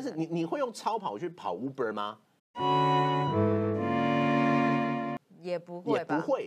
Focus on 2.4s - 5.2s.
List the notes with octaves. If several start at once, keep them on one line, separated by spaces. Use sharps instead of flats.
D3 C#4 F#4 B5
G#2 E3 A3
D3 A#3 C#4 F4 D5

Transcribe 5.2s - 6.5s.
也不会，也不会。